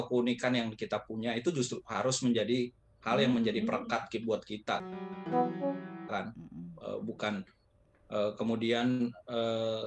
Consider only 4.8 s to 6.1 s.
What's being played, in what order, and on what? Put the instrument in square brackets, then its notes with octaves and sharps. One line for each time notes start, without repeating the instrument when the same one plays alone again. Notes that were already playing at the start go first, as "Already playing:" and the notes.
Already playing: [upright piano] F#3
G3
G3
E3
[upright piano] F#3 [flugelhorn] B3
[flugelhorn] C#4